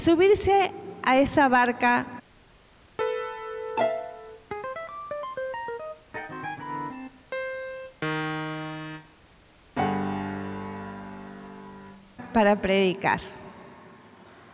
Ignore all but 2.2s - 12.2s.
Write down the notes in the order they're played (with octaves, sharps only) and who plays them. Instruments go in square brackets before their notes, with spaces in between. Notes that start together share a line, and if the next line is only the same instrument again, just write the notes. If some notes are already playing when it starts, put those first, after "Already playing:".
[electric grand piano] A4 B4
[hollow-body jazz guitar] E5 F5 A5
[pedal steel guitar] G#4
C5
E5
D6
D5
C6
C5
A#5
A#4
D#5
D#4 A4 D#5 F#5 G5
D#3 C4 F#4 C5
D#3 G5 G#5
D3 E3 B3 A#4 B5
C4 A5
[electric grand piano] C5
D#3
[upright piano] G1 G2 G3 G#4 F#5